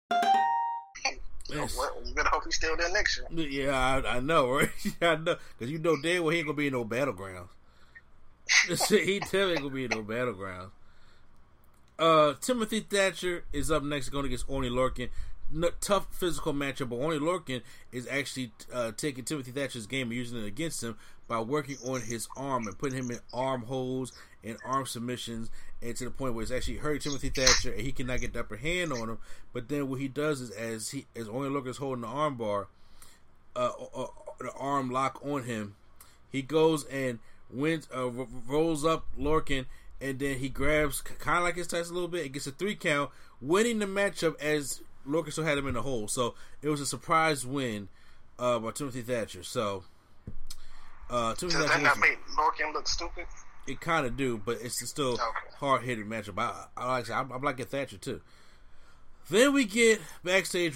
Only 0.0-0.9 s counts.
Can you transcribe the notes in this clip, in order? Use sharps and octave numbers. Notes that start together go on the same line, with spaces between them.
F5
G5
A#5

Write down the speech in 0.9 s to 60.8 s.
well, you better hope he's still there next year. Yeah, I, I know, right? I know, because you know damn well he ain't gonna be in no battlegrounds. he tell ain't gonna be in no battlegrounds. Uh, Timothy Thatcher is up next, going against Oney Lorcan. No, tough physical matchup, but Oney Lorcan is actually uh, taking Timothy Thatcher's game and using it against him by working on his arm and putting him in arm holds and arm submissions, and to the point where it's actually hurting Timothy Thatcher and he cannot get the upper hand on him. But then what he does is, as he as Lorcan is holding the arm bar, uh, uh, the arm lock on him, he goes and wins, uh, rolls up Lorcan and then he grabs kind of like his touch a little bit and gets a three count, winning the matchup as Lorcan still had him in the hole. So it was a surprise win uh, by Timothy Thatcher. So uh, Timothy Does Thatcher that not make Lorcan look stupid? It kind of do, but it's still okay. hard hitting matchup. I, I like I, I'm liking Thatcher too. Then we get backstage.